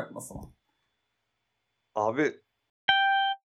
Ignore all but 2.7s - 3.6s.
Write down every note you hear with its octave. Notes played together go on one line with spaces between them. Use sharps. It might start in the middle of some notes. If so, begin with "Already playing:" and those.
G5